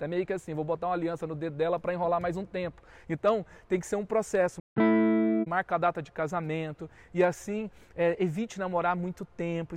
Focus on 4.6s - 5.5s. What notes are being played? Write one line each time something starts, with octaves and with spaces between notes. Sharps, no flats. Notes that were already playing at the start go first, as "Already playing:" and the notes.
A3 E4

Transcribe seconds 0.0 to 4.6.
É meio que assim: vou botar uma aliança no dedo dela para enrolar mais um tempo. Então, tem que ser um processo.